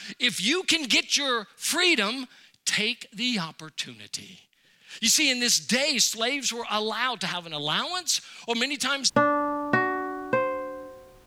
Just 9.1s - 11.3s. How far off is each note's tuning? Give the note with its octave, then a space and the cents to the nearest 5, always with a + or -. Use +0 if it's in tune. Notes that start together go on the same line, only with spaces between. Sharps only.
D4 -10
F#4 +15
C5 +0